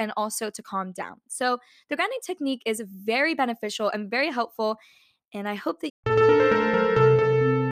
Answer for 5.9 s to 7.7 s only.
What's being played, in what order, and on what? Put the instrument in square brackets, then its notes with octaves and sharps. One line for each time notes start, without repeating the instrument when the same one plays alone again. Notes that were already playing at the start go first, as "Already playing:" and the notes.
[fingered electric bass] A#2 [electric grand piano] A4
[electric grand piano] A4
[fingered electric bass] D4 [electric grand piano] A#4
[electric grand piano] C5
[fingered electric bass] A3 [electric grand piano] A#4
[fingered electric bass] F#3 [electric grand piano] A#4
[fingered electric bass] C3 [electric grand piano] A4
[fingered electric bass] C3 [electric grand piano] A4
[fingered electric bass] C4